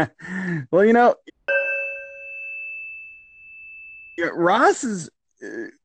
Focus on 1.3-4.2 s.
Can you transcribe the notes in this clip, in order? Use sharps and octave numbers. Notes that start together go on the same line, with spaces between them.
C#5 E7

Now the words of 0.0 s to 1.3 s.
well, you know,